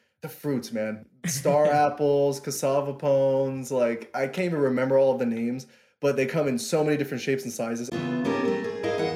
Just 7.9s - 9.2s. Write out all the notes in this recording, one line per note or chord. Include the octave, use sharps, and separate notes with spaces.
C#3 E3 B3 F4
B3 C#4 D#4 G4 A4 A#4
A3 A#4
G#4
E4 G#4 A#4 B4 D#5 F5
E2 F#5